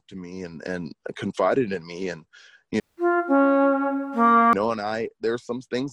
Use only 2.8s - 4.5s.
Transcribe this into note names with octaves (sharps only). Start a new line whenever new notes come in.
F4
C#4
A#3